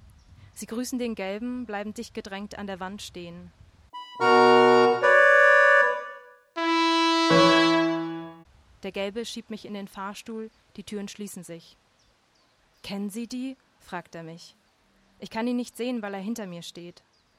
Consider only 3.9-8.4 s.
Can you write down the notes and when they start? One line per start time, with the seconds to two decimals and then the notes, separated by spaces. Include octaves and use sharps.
3.94 B5
4.20 B2 F#4 A#4 A#5 C#6 F6
5.02 B4 C#5 D5
6.58 E4
7.30 E3 B4 C#5